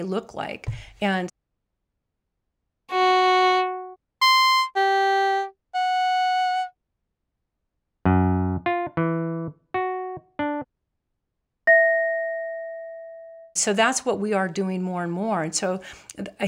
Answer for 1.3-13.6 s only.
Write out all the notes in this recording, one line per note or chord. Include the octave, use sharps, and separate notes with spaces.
F#4
C6
G4
F#5
F#2
F4
E3
F#4
D4
E5 A#6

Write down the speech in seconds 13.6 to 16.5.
so that's what we are doing more and more. And so I